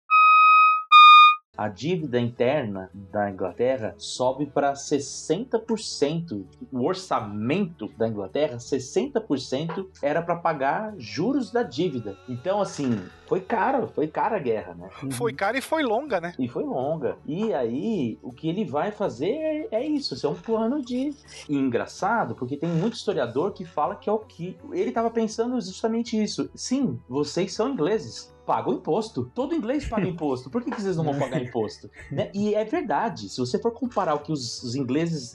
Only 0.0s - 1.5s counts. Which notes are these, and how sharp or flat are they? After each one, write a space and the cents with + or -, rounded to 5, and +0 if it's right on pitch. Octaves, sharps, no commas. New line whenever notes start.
D#6 +20
D#6 -30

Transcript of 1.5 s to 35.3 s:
a dívida interna da Inglaterra sobe para 60%. O orçamento da Inglaterra, 60% era para pagar juros da dívida. Então, assim, foi caro, foi cara a guerra, né? Foi cara e foi longa, né? E foi longa. E aí, o que ele vai fazer é, é isso. Isso é um plano de. E engraçado, porque tem muito historiador que fala que é o que. Ele estava pensando justamente isso. Sim, vocês são ingleses. Pagam imposto. Todo inglês paga imposto. Por que, que vocês não vão pagar imposto? Né? E é verdade. Se você for comparar o que os, os ingleses